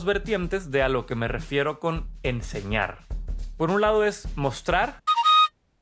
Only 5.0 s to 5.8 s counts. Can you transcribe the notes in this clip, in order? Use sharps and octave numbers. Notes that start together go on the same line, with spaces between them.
D#6
A#5
D#6